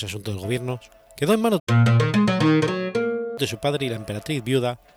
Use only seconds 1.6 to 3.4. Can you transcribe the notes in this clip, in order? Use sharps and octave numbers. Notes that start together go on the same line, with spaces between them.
A#2
A#2
D#3
G#3
F#3
D#3
D#3
F#3
A#3